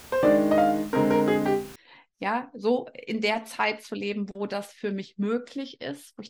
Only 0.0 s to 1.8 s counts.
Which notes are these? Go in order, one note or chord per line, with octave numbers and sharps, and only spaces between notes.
C5
D#3 G#3 D4 D5
D#5
F5
D3 G#3 C4 A#4
A#4
G#4
G4